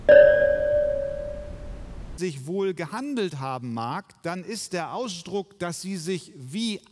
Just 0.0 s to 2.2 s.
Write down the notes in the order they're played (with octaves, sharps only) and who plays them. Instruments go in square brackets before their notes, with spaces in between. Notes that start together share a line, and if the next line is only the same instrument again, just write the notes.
[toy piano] C#5 D5